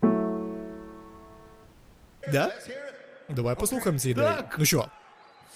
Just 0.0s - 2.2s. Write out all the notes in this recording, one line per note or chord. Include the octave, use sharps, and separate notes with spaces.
F#3 A3 E4